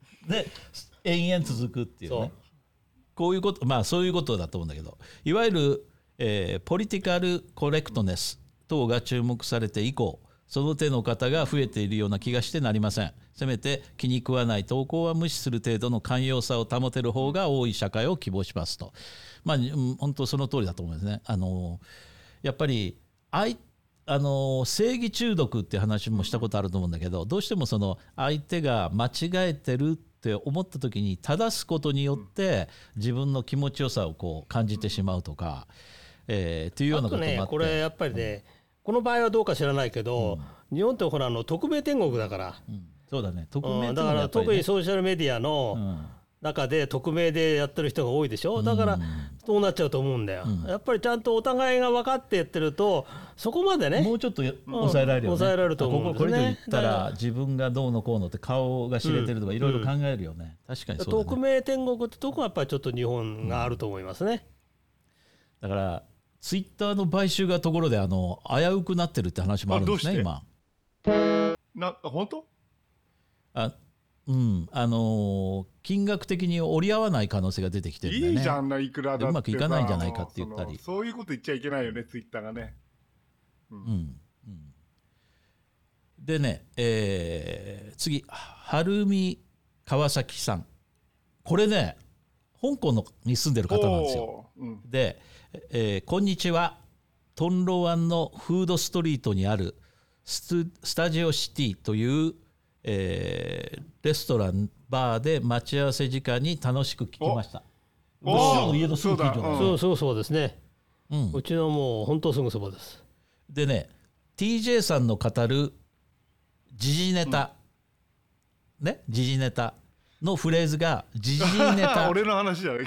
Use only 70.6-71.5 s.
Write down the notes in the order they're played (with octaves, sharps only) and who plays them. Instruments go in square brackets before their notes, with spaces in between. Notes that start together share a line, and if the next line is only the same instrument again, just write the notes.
[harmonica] E3 [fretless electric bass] G#3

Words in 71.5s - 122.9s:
な本当？あうんあのー金額的に折り合わない可能性が出てきてるんだよね。いいじゃんないくらだってさうまくいかないんじゃないかって言ったり。そういうこと言っちゃいけないよねツイッターがね。うん。うんでね、えー次晴海川崎さん。これね香港のに住んでる方なんですよ。うん。で、えーこんにちはトンロワンのフードストリートにあるスタジオシティという、えーレストランバーで待ち合わせ時間に楽しく聞きました。お私の家のすぐ近所なんですよそうだ。うんそうそうそうですね、うん。うちのもう本当すぐそばです。でね TJ さんの語る 時事ネタ、ね？時事ネタのフレーズが時事ネタ。俺の話じゃない。